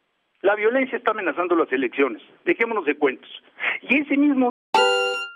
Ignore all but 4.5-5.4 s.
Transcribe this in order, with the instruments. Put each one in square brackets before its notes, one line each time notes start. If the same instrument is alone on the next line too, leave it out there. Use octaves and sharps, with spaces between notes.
[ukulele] G4 B4 [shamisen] A5 [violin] F6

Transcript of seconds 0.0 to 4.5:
la violencia está amenazando las elecciones. Dejémonos de cuentos. Y ese mismo